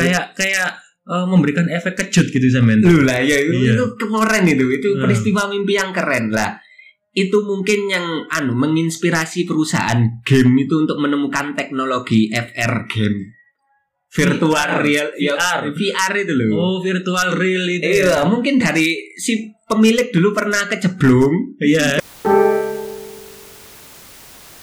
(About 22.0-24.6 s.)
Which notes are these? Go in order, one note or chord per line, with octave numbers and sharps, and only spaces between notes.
G#3 G4 A4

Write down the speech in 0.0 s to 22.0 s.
Kayak kayak eh, memberikan efek kejut gitu sama. Lu lah ya itu, Iya. itu keren itu. Itu Nah. peristiwa mimpi yang keren lah. Itu mungkin yang anu menginspirasi perusahaan game itu untuk menemukan teknologi FR game. virtual real ya, VR. VR itu loh. Oh, virtual real itu. Iya, mungkin dari si pemilik dulu pernah kejeblung, Iya.